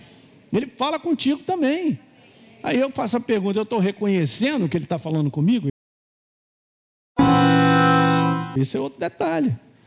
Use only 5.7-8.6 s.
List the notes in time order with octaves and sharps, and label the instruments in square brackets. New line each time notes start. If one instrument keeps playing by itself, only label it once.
[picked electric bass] A#2 E3 C#4 [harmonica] C4 B4 F#5